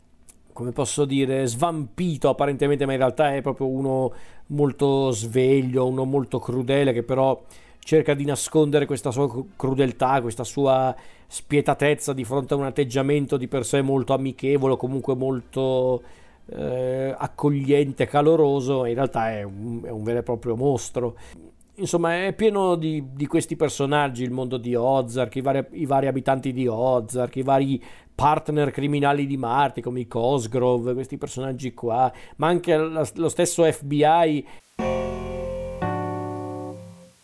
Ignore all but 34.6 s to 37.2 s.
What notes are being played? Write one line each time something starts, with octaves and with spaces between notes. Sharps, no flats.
E1 F2 C3 A3 F#4
G#2 F3 D4 F#4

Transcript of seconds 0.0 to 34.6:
come posso dire, svampito apparentemente, ma in realtà è proprio uno molto sveglio, uno molto crudele che però cerca di nascondere questa sua crudeltà, questa sua spietatezza di fronte a un atteggiamento di per sé molto amichevole, comunque molto eh, accogliente, caloroso, in realtà è un, è un, vero e proprio mostro. Insomma, è pieno di, di questi personaggi il mondo di Ozark, i vari, i vari, abitanti di Ozark, i vari partner criminali di Marty come i Cosgrove, questi personaggi qua, ma anche lo stesso FBI